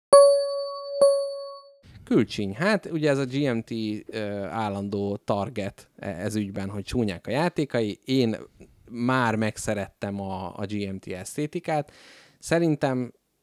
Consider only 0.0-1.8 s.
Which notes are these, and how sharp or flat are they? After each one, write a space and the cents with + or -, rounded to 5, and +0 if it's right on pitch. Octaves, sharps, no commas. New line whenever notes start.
C#5 +25
C#5 +10